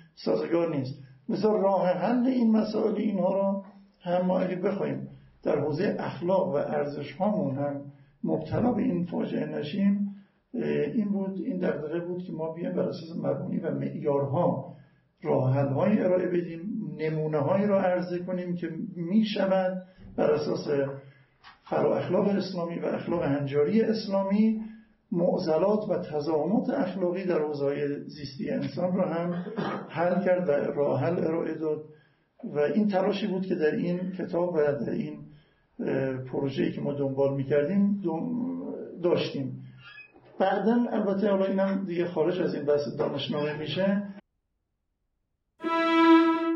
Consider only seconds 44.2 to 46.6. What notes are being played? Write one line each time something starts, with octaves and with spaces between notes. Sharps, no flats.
E4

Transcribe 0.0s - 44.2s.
سازگار نیست. مثلا راه حل این مسائل اینها را هم ما اگه بخوایم در حوزه اخلاق و ارزش هامون هم مبتلا به این فاجعه نشیم این بود این دغدغه بود که ما بیایم بر اساس مبانی و معیارها راه های ارائه بدیم. نمونه هایی را عرضه کنیم که می شود بر اساس فرا اخلاق اسلامی و اخلاق هنجاری اسلامی معضلات و تضامت اخلاقی در حوزه زیستی انسان را هم حل کرد و راه حل ارائه داد. و این تلاشی بود که در این کتاب و در این پروژه‌ای که ما دنبال می‌کردیم داشتیم. بعدا البته حالا اینم دیگه خارج از این بحث دانشنامه میشه.